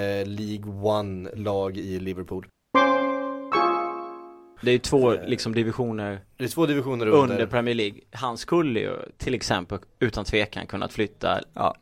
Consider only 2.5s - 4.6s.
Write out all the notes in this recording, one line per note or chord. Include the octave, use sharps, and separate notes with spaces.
C#4 C5 C6 D6
F4 G#4 C#6 E6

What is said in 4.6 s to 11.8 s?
det är ju två Eh, liksom divisioner Det är två divisioner under. under Premier League. Han skulle ju till exempel utan tvekan kunnat flytta Ja.